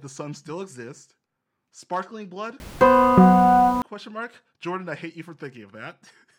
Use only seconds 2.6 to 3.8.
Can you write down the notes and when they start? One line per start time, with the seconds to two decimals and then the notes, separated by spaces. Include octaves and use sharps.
2.81 B3 C5
3.18 F#3 F#5